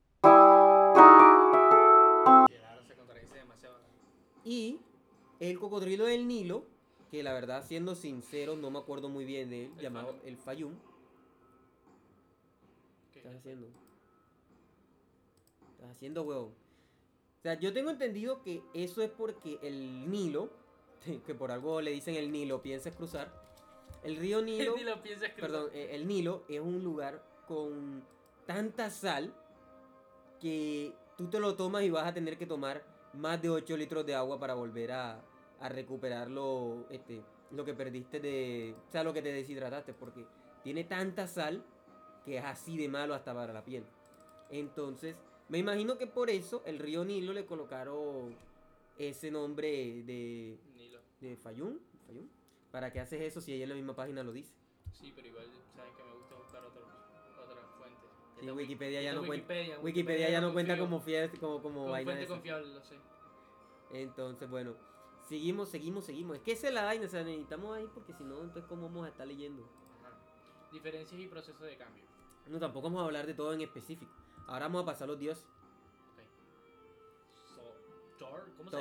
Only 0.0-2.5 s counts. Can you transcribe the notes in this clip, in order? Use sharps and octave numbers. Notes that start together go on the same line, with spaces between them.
G3 E4 G#5 D#6
D#4 E4 F#4 G#4
D6
E5
A4
C4